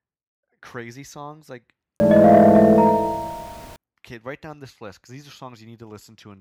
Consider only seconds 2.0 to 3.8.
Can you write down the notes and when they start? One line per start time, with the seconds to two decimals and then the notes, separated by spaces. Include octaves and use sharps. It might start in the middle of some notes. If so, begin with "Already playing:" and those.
Already playing: G#2 E3 A3 D5
2.11 D#5
2.24 F5
2.33 E5
2.55 E5
2.78 A#5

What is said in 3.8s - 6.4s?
kid, write down this list because these are songs you need to listen to and